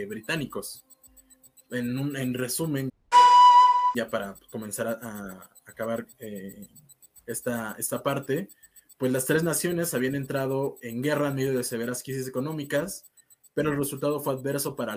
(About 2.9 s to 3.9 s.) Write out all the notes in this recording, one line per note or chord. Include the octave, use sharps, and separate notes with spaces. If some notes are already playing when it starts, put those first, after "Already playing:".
B5